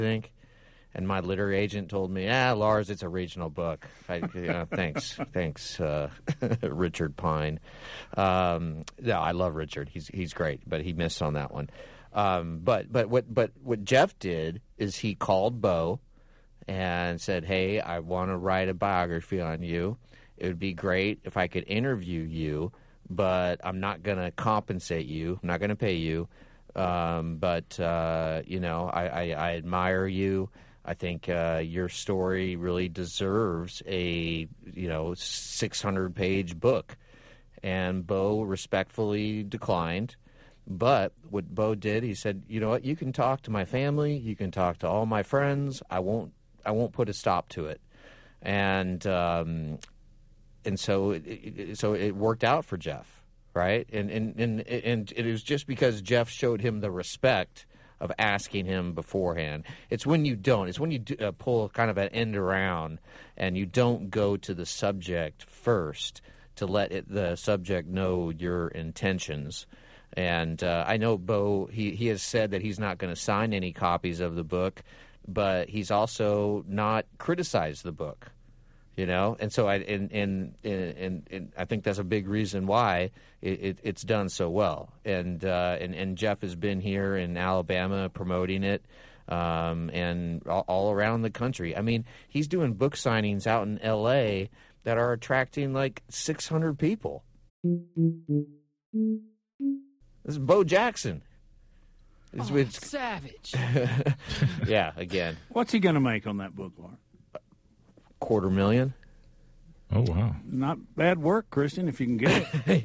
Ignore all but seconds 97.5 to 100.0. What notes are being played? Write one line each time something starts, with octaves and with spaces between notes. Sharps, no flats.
F3
E3
D3
A3
C#4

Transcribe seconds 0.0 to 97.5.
think. And my literary agent told me, "Ah, Lars, it's a regional book." I, uh, thanks, thanks, uh, Richard Pine. Um, no, I love Richard. He's he's great, but he missed on that one. Um, but but what but what Jeff did is he called Bo and said, "Hey, I want to write a biography on you. It would be great if I could interview you, but I'm not going to compensate you. I'm not going to pay you. Um, but uh, you know, I, I, I admire you. I think uh, your story really deserves a you know 600 page book." And Bo respectfully declined. But what Bo did, he said, "You know what? You can talk to my family. You can talk to all my friends. I won't. I won't put a stop to it." And um, and so it, so it worked out for Jeff, right? And and and and it was just because Jeff showed him the respect of asking him beforehand. It's when you don't. It's when you do, uh, pull kind of an end around and you don't go to the subject first to let it, the subject know your intentions. And uh, I know Bo. He he has said that he's not going to sign any copies of the book, but he's also not criticized the book. You know, and so I and and and, and I think that's a big reason why it, it, it's done so well. And uh, and and Jeff has been here in Alabama promoting it. Um, and all, all around the country. I mean, he's doing book signings out in L.A. that are attracting like 600 people.